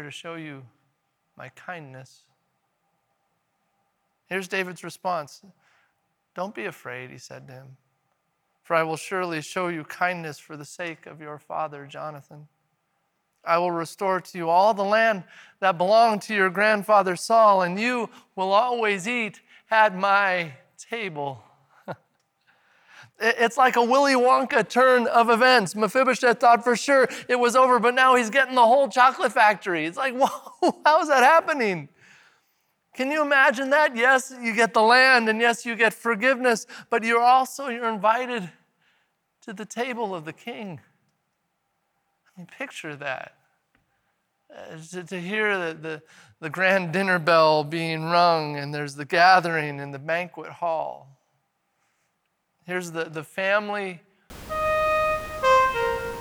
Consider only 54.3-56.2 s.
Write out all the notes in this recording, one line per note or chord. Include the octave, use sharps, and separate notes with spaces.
D#5
C5
A#4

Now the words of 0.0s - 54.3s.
to show you my kindness. Here's David's response Don't be afraid, he said to him, for I will surely show you kindness for the sake of your father, Jonathan. I will restore to you all the land that belonged to your grandfather Saul, and you will always eat at my table. It's like a Willy Wonka turn of events. Mephibosheth thought for sure it was over, but now he's getting the whole chocolate factory. It's like, whoa, how is that happening? Can you imagine that? Yes, you get the land, and yes, you get forgiveness, but you're also you're invited to the table of the king. I mean, picture that. Uh, to, to, hear the, the, the grand dinner bell being rung, and there's the gathering in the banquet hall. Here's the, the family